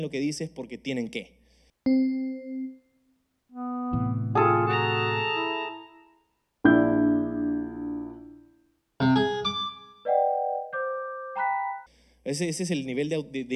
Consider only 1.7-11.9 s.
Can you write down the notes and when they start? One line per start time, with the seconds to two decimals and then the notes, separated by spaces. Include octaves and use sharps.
1.86 C4
3.52 B3
3.93 A2 C3 E3
4.35 F4 G#4 A4
4.67 F#4 A5 A#5
5.34 E4
6.64 A#1 D4 E4 G6
9.00 C3
9.16 G#4
9.45 D6
10.05 B4 D5 D#5 F#5 G5
10.73 C5 D6 G6
11.36 G5 A#5 B5 F#6 B6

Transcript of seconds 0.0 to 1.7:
lo que dices porque tienen que.